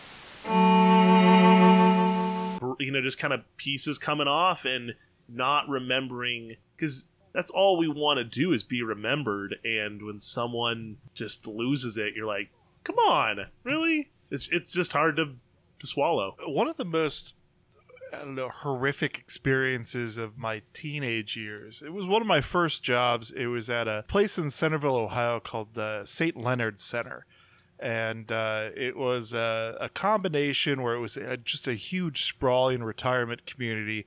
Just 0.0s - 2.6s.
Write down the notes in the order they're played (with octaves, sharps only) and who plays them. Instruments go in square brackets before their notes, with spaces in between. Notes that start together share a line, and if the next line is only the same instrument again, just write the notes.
[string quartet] F#3 A3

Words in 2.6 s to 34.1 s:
you know just kind of pieces coming off and not remembering because that's all we want to do is be remembered and when someone just loses it you're like come on really it's it's just hard to to swallow One of the most I don't know, horrific experiences of my teenage years. It was one of my first jobs. It was at a place in Centerville, Ohio called the St. Leonard Center. And uh, it was a, a combination where it was a, just a huge, sprawling retirement community.